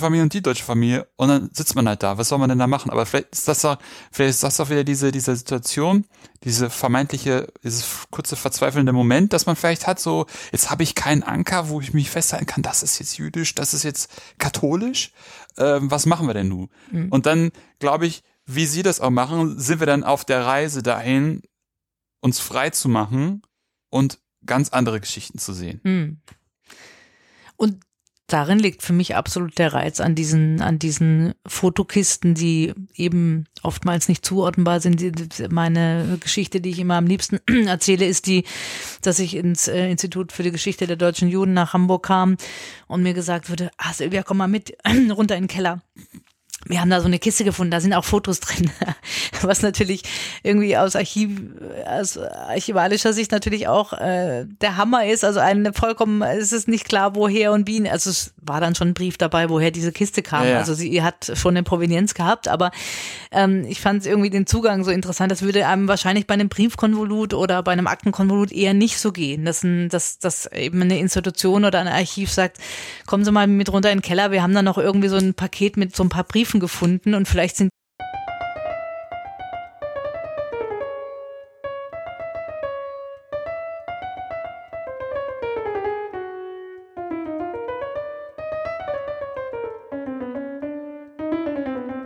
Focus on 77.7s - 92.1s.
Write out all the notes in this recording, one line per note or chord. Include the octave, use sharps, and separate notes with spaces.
F#5
G5
F5
F5
D#5
F5
E5
F5
G5
F#5
F5
D5
C#5
D5
E5
D#5
D5
A#4
A4
G#4
C#5
C#5
E5
F5
E5
E5
D#5
C#5
D5
E5
F5
F#5
F#5
E5
F5
E5
C5
C5
D5
C#5
C5
A#4
A4
G#4
G4
G#4
F#4
F4
E4
D#4
F4
A#4
B4
C#5
D5
D#5
D#5
E5
F#5
D5
C#5
D5
C#5
C5
A#4
A4
C#4
C4
B3
C#4
D4
D#4
E4
D4
C#4
C4
B3
C4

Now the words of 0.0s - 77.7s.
Familie und die deutsche Familie und dann sitzt man halt da. Was soll man denn da machen? Aber vielleicht ist das doch, vielleicht ist das doch wieder diese, diese Situation, diese vermeintliche, dieses kurze verzweifelnde Moment, dass man vielleicht hat, so, jetzt habe ich keinen Anker, wo ich mich festhalten kann, das ist jetzt jüdisch, das ist jetzt katholisch. Ähm, was machen wir denn nun? Mhm. Und dann, glaube ich, wie Sie das auch machen, sind wir dann auf der Reise dahin, uns frei zu machen und ganz andere Geschichten zu sehen. Mhm. Und darin liegt für mich absolut der Reiz an diesen, an diesen Fotokisten, die eben oftmals nicht zuordnenbar sind. Meine Geschichte, die ich immer am liebsten erzähle, ist die, dass ich ins äh, Institut für die Geschichte der deutschen Juden nach Hamburg kam und mir gesagt wurde, ah Silvia, komm mal mit runter in den Keller. Wir haben da so eine Kiste gefunden, da sind auch Fotos drin, was natürlich irgendwie aus Archiv, aus archivalischer Sicht natürlich auch äh, der Hammer ist. Also eine vollkommen, es ist nicht klar, woher und wie. Also es war dann schon ein Brief dabei, woher diese Kiste kam. Ja, ja. Also sie hat schon eine Provenienz gehabt, aber ähm, ich fand irgendwie den Zugang so interessant. Das würde einem wahrscheinlich bei einem Briefkonvolut oder bei einem Aktenkonvolut eher nicht so gehen, dass, ein, dass, dass eben eine Institution oder ein Archiv sagt, kommen Sie mal mit runter in den Keller, wir haben da noch irgendwie so ein Paket mit so ein paar Briefen Briefen gefunden und vielleicht sind